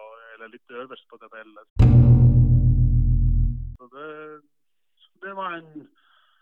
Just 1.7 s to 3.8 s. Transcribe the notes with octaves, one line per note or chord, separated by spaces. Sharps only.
E1 A#2